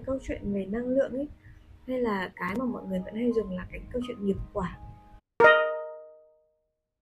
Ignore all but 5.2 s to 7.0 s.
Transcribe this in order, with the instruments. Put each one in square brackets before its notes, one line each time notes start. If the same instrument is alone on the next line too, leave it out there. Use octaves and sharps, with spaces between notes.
[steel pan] A#4 D#5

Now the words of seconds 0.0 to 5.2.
câu chuyện về năng lượng ấy hay là cái mà mọi người vẫn hay dùng là cái câu chuyện nghiệp quả.